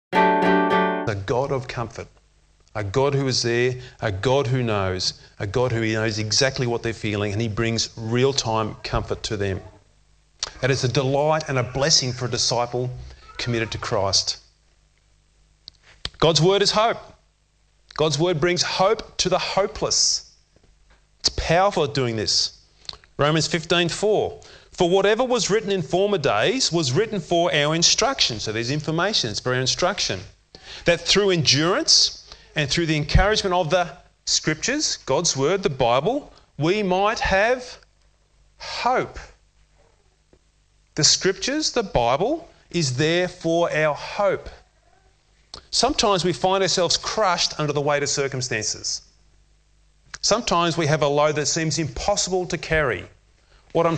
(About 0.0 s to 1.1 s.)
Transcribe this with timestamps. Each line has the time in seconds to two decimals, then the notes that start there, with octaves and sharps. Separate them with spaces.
0.13 F#3 A3 D4 G4
0.42 F#3 A3 D4 G4
0.70 F#3 A3 D4 G4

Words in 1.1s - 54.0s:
a God of comfort, a God who is there, a God who knows, a God who knows exactly what they're feeling, and He brings real time comfort to them. And it's a delight and a blessing for a disciple committed to Christ. God's Word is hope. God's Word brings hope to the hopeless. It's powerful at doing this. Romans 15:4. For whatever was written in former days was written for our instruction. So there's information, it's for our instruction. That through endurance and through the encouragement of the scriptures, God's word, the Bible, we might have hope. The scriptures, the Bible, is there for our hope. Sometimes we find ourselves crushed under the weight of circumstances. Sometimes we have a load that seems impossible to carry. What I'm